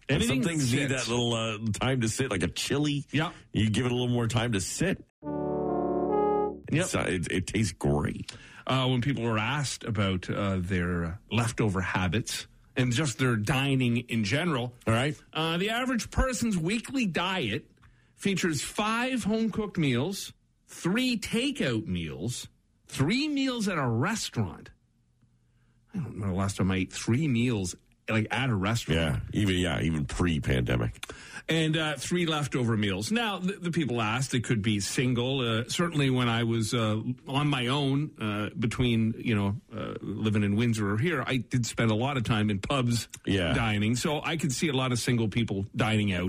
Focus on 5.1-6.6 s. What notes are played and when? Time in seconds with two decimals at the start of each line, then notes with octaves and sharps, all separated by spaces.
5.22 D2 D3 F#3 D4
5.65 F4
6.08 G#4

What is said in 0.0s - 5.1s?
And some things need that little uh, time to sit, like a chili. Yeah, you give it a little more time to sit.